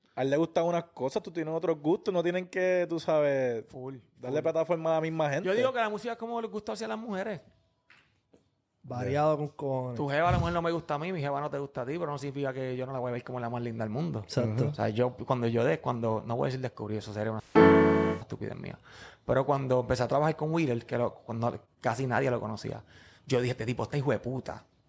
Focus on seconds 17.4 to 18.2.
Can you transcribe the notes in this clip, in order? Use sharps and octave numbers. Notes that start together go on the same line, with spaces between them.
F#2 E3 A3 A4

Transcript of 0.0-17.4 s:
A él le gustan unas cosas, tú tienes otros gustos, no tienen que, tú sabes, Full, darle plataforma a la misma gente. Yo digo que la música es como les gusta hacia las mujeres. Variado con cojones. Tu jeva a lo mejor no me gusta a mí, mi jeva no te gusta a ti, pero no significa que yo no la voy a ver como la más linda del mundo. Exacto. O sea, yo cuando yo de, cuando, no voy a decir descubrí, eso sería una